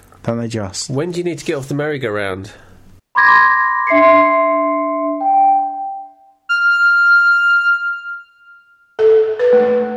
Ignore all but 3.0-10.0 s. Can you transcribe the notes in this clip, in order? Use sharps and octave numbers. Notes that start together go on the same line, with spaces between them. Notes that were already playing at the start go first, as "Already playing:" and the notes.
B5 C6 D6 G#6 A#6
D4 E5 C6 C7 C#7
G5
F6
A4
B4
A3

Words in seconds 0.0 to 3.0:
Don't they just? When do you need to get off the merry-go-round?